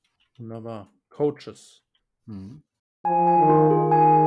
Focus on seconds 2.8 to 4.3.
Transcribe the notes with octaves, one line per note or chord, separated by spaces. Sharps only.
F3 G#5
G#5
D#3
F4
D#3 G#4
G#5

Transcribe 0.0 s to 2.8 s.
Wunderbar. Coaches. Mhm.